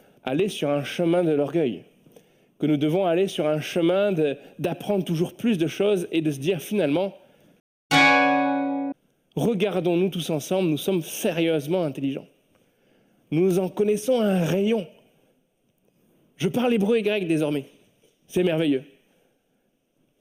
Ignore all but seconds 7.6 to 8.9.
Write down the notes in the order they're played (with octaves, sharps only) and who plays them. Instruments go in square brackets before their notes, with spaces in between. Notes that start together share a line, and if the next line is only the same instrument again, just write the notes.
[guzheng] C#4 F#4 B4 D5 F#5 G#5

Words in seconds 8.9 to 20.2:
regardons-nous tous ensemble, nous sommes sérieusement intelligents. Nous en connaissons un rayon. Je parle hébreu et grec désormais. C'est merveilleux.